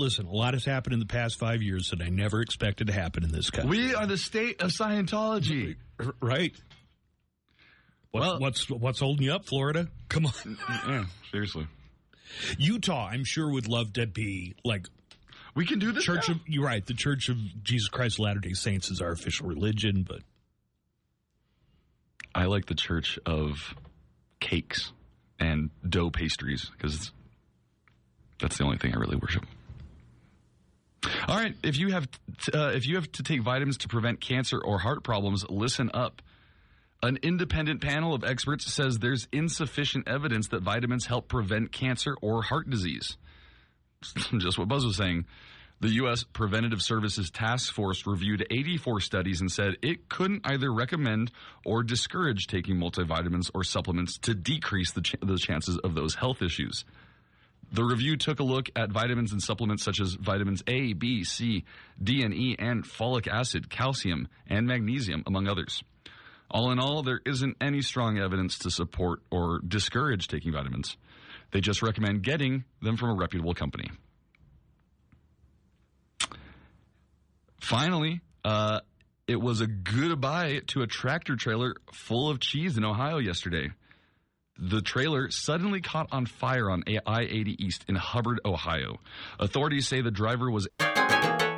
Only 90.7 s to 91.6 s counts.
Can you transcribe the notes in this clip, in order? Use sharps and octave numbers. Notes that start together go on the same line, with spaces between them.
D#4 C#5 D5 F5 G5
F#3 G#3 C4 F#5 G#5
B2 D#4 E4 C#5 G#5
E3 A#3 G#4
A4 B4 C#5 F#5